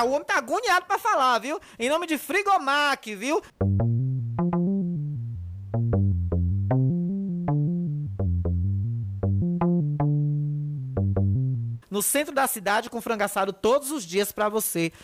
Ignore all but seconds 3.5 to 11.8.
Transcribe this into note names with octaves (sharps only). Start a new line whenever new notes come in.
G2
A#2
C3
A#2
F3
F3
G3
F3
D3
A#2
F2
G2
A#2
G2
F2
F2
G2
C3
F3
G3
F3
D3
F3
D3
G2
G2
F2
F2
G2
A#2
G2
G2
F3
F3
D3
D3
C3
G2
G2
C3
A#2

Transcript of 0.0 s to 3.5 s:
O homem tá agoniado pra falar, viu? Em nome de Frigomac, viu?